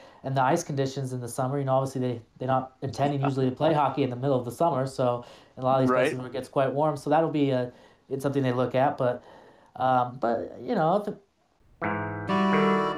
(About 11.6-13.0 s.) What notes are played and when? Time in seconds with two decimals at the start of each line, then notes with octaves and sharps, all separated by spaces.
11.82 G#2 E3
12.29 G3 E4 F#4 D5
12.52 D#3 A4